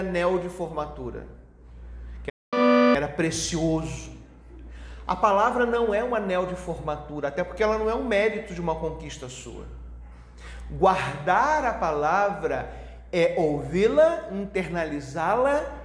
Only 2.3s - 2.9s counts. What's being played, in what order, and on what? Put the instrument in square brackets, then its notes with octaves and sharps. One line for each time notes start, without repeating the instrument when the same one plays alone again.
[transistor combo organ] B3 D5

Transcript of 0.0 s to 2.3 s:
anel de formatura, que